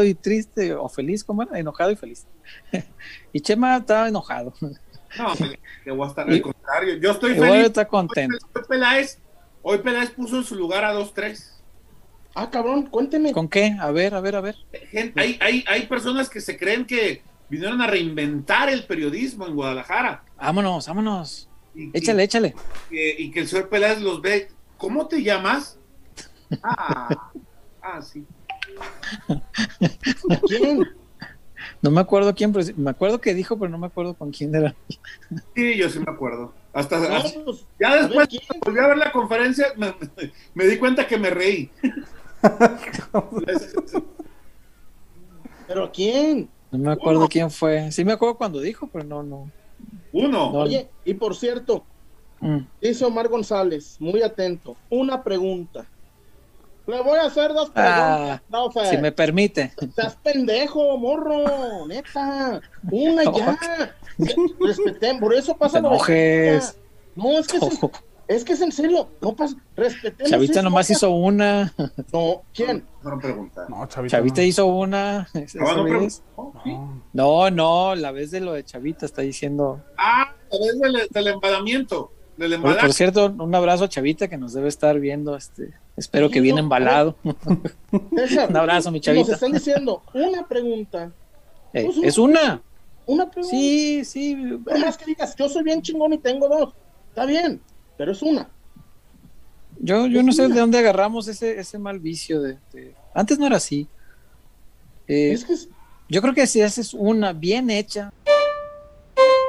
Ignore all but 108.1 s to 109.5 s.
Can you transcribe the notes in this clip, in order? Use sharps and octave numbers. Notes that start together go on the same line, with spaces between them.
D5
C5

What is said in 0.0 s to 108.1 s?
y triste, o feliz, ¿cómo era? Enojado y feliz. Y Chema está enojado. No, que voy a estar al contrario. Yo estoy feliz. está contento. Hoy Peláez, hoy Peláez puso en su lugar a 2-3. Ah, cabrón, cuénteme. ¿Con qué? A ver, a ver, a ver. Gente- Hay, hay, hay personas que se creen que vinieron a reinventar el periodismo en Guadalajara. Vámonos, vámonos. Y, Échale, échale. Y, que- y que el señor Peláez los ve. ¿Cómo te llamas? Ah, ah sí. ¿Quién? No me acuerdo quién, pero me acuerdo que dijo, pero no me acuerdo con quién era. Sí, yo sí me acuerdo. Hasta, ya ver, después volví a ver la conferencia, me, me- me di cuenta que me reí. ¿Pero quién? No me acuerdo Uno. quién fue. Sí me acuerdo cuando dijo, pero no, no. Uno. No. Oye, y por cierto, Mm. dice Omar González, muy atento, una pregunta. Le voy a hacer dos Ah, preguntas. Si me permite. Estás pendejo, morro, neta. Una ya. Respeten, por eso No pasa lo. Chavita. No, es que es, en- es que es en serio. No pasa. Respetemos. Chavita eso, nomás hizo una. No, ¿quién? No pregunta. No, Chavita. Chavita no. hizo una. No, no vez. preguntó. ¿sí? No. No, no, la vez de lo de Chavita está diciendo. Ah, a través del, del embalamiento. Del Por, cierto, un abrazo a Chavita que nos debe estar viendo. Este, espero que bien embalado. César, Un abrazo, mi Nos Chavita. están diciendo una pregunta. Eh, Pues, es una. Una pregunta. Sí, sí. Por más que digas, yo soy bien chingón y tengo dos. Está bien, pero es una. Yo, yo no sé de dónde agarramos ese, ese mal vicio de, de- Antes no era así. Eh, Es que es- Yo creo que si haces una bien hecha,